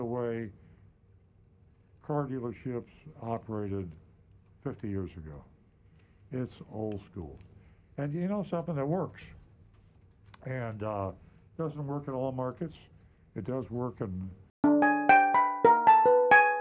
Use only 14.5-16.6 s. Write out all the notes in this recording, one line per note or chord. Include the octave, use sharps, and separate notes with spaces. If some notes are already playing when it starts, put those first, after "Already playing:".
D4
G#5
G5
B5
A#4
A5
B4
G#5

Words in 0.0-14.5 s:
way car dealerships operated 50 years ago. It's old school. And you know something that works. And uh, doesn't work in all markets. It does work in